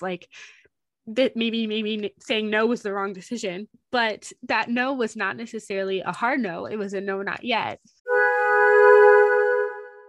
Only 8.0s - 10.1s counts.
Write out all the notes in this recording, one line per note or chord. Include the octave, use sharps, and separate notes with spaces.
G#4 B4 F#6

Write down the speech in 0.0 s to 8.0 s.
Like that maybe maybe saying no was the wrong decision but that no was not necessarily a hard no it was a no not yet.